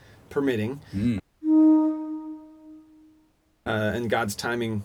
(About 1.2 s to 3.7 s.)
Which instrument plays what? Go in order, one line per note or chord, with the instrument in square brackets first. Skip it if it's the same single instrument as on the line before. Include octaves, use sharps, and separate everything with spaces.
[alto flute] D#4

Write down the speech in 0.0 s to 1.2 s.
permitting, Mm.